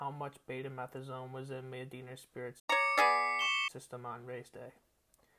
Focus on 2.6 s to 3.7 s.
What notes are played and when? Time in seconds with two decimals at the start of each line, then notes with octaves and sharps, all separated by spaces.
2.69 C#5 A#5 D6 C#7
2.97 B3 G#4 D5 B6 C7
3.39 C#6 E7 G7